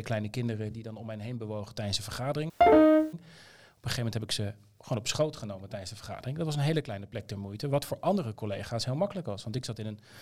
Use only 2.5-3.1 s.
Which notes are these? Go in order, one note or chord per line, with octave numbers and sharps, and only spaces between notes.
F5
A4
D#4